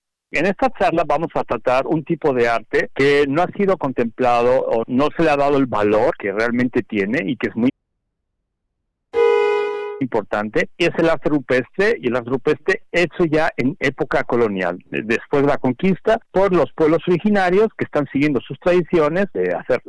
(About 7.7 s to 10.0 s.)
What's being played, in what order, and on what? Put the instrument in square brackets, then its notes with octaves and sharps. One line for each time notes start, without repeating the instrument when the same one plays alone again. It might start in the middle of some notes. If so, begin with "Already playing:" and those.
[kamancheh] G#4 B4 [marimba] A#4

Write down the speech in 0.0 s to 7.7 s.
En esta charla vamos a tratar un tipo de arte que no ha sido contemplado o no se le ha dado el valor que realmente tiene y que es muy